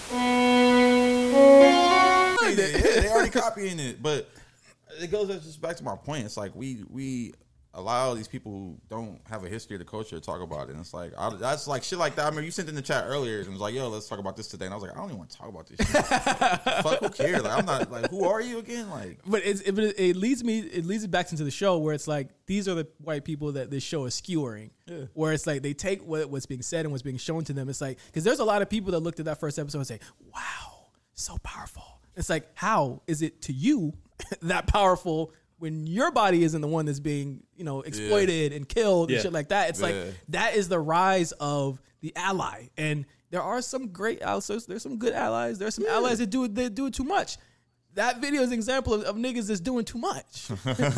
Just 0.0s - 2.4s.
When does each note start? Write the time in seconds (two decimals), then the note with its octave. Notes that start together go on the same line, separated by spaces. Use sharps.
0.11 B3
1.31 C#4
1.61 F4
1.90 F#4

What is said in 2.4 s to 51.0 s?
copying it. Yeah, they already copying it. But it goes just back to my point. It's like we we allow these people who don't have a history of the culture to talk about it. And it's like I, that's like shit like that. I mean, you sent in the chat earlier and was like, "Yo, let's talk about this today." And I was like, "I don't even want to talk about this. Shit. Fuck, who cares? Like, I'm not like, who are you again? Like, But it's, it, it it leads me it leads it back into the show where it's like these are the white people that this show is skewering. Where it's like they take what, what's being said and what's being shown to them. It's like because there's a lot of people that looked at that first episode and say, "Wow, so powerful." It's like how is it to you that powerful when your body isn't the one that's being you know exploited and killed Yeah. and shit like that? It's Yeah. like that is the rise of the ally and. There are some great allies. There's some good allies. There's some allies that do it. That do it too much that video is an example of, of niggas that's doing too much.